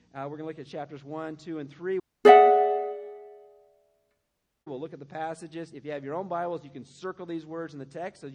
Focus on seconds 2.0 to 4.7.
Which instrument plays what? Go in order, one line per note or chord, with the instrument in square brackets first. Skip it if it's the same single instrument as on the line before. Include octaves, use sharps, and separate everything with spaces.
[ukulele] G#4 D5 E5 F#5